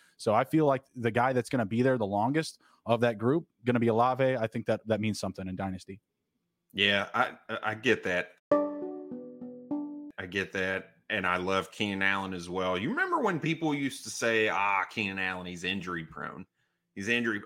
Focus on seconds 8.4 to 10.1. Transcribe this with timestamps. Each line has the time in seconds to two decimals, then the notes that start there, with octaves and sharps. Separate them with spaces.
8.51 D4 D5
8.82 F#4
9.11 B3
9.41 B3
9.71 D4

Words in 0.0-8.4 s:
So I feel like the guy that's going to be there the longest of that group going to be Olave. I think that that means something in Dynasty. Yeah, I I get that.